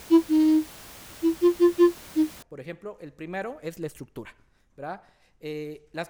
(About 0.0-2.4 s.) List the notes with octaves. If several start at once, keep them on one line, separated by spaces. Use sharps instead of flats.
E4
D#4
E4
F4
F4
F4
D#4